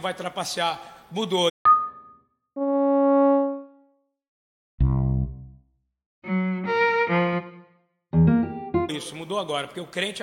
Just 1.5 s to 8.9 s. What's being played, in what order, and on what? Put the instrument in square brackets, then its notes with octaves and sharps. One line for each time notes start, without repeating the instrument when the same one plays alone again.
[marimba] D#6
[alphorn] C#4
[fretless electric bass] C2
[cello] F#3
A#4
F3
[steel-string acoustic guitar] E2
A#3
G4
F4